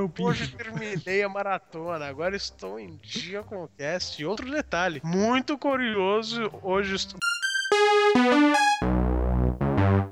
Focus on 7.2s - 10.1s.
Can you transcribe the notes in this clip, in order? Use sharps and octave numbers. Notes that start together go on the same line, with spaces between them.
F6
G6
G#4
B3
D4
G#5
B1
C#2
G2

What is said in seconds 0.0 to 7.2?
Hoje terminei a maratona, agora estou em dia com o cast. E outro detalhe, muito curioso, hoje estou...